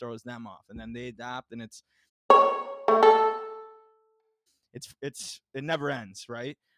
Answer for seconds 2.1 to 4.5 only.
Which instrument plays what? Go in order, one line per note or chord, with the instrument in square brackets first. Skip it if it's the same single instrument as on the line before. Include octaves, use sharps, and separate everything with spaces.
[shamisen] C#5
A3
A4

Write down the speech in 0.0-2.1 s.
throws them off, and then they adapt, and it's